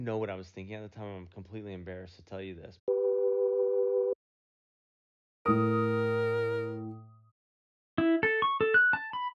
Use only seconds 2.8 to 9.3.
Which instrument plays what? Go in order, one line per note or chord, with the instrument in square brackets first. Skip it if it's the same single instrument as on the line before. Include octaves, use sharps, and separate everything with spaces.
[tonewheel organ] G4 B4
[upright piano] A2 D#6 [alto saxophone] A#4
[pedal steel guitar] E4
A4
C#6
A4
F#6
A5
B5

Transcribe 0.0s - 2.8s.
know what I was thinking at the time. I'm completely embarrassed to tell you this,